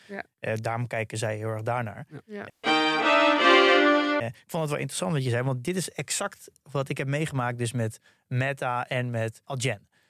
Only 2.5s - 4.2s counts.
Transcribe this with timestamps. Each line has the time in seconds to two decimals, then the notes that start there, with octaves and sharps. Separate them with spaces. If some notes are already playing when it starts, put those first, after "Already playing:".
2.65 D#3 G5
3.03 D4 D#4 E5
3.39 C#4 F4 G4 C5 D5
3.77 D4